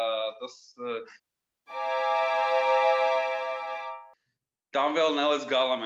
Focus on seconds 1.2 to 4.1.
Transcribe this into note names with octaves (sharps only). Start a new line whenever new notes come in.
C5 E5 G#5 A#5 D6